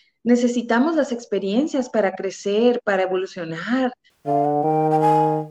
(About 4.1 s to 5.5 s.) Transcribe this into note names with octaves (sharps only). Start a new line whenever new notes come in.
D3 F5
F#5
D#3 G5
G5
G#5